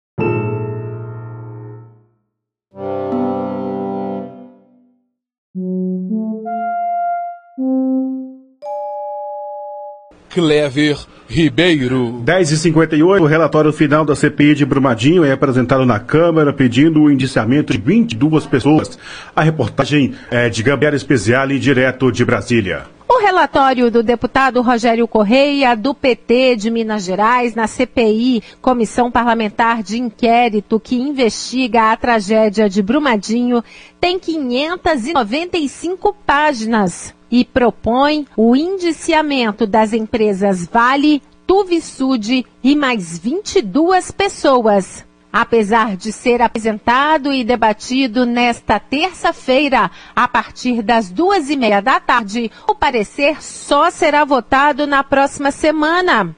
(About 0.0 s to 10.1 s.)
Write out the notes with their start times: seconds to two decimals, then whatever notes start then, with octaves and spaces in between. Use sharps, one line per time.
0.18 A#1 G#2 A4 E7
2.74 G2 C3 G3
3.12 B3
5.55 F#3
6.09 A3
6.45 F5
7.57 C4
8.62 D5 G#5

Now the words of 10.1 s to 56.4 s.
Clever Ribeiro. 10h58, o relatório final da CPI de Brumadinho é apresentado na Câmara pedindo o indiciamento de 22 pessoas. A reportagem é de Gabriela Speziale, direto de Brasília. O relatório do deputado Rogério Correia, do PT de Minas Gerais, na CPI, Comissão Parlamentar de Inquérito que investiga a tragédia de Brumadinho, tem 595 páginas e propõe o indiciamento das empresas Vale, Tuvisud e mais 22 pessoas. Apesar de ser apresentado e debatido nesta terça-feira, a partir das duas e meia da tarde, o parecer só será votado na próxima semana.